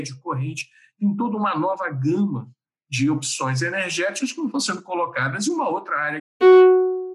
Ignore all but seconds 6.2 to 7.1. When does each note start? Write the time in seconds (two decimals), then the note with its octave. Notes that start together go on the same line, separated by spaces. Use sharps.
6.42 F#4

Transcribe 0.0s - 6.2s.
de corrente, tem toda uma nova gama de opções energéticas que estão sendo colocadas. E uma outra área